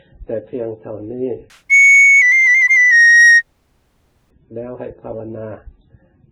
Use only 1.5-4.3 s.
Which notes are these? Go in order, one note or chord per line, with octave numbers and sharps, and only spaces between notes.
C#7
B6
C7
B6
C7
B6
C7
B6
A#6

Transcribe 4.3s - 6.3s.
แล้วให้ภาวนา